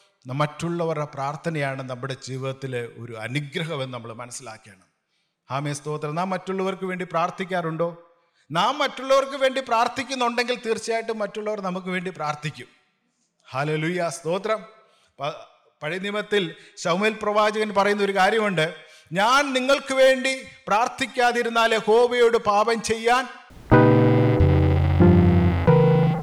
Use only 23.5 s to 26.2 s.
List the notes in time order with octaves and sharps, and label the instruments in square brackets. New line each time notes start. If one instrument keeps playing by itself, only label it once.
[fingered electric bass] A#2 C#3 A#3 [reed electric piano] D#4 G4 B4
[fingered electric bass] F2 C#3
[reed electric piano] G2 F3 F4
[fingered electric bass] C#3 E3 [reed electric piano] A#4 B4